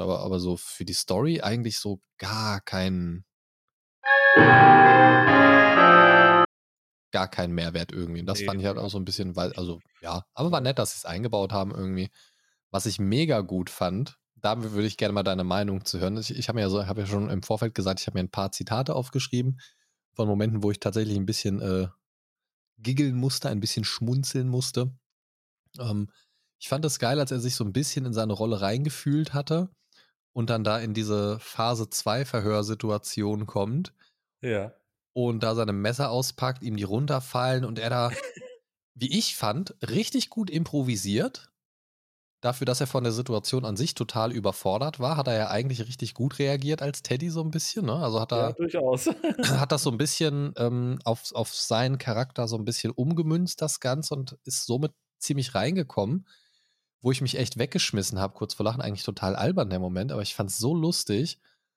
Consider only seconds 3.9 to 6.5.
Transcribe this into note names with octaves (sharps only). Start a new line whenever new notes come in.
C#5 G#5 G#6 A6
A1 B2 D#3 G4
C5
A1 C#4 G#4 D#5 F5
E3 F3 D4 G4 D#6 E6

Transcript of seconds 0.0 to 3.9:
Aber, aber so für die Story eigentlich so gar kein,